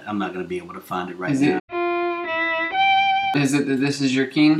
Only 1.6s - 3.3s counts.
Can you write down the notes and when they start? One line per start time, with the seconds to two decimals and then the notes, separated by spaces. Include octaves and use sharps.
1.71 F4
2.27 E4
2.74 G5